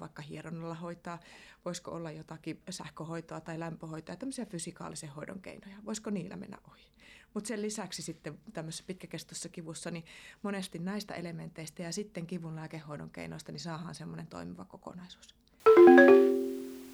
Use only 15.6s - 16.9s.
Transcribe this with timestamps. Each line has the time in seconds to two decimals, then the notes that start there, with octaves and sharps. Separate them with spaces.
15.66 A4
15.77 F4
15.87 C4
15.98 C#5
16.08 G4